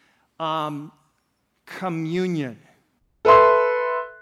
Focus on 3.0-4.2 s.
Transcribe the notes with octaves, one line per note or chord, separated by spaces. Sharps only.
A4 B4 E5 C6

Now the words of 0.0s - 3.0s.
um, communion.